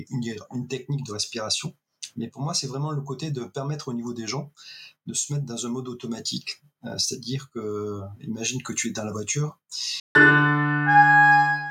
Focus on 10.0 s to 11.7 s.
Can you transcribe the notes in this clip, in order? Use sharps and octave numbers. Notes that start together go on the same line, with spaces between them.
D3 F#6 A6
G#5